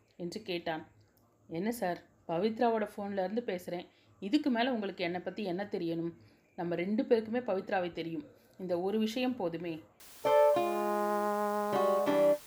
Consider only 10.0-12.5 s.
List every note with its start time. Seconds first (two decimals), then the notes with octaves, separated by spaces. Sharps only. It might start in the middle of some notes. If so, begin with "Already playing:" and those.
10.25 A4 C5 D5
10.56 G#3 F4
11.73 G3 F#4
12.06 E3 G3 D4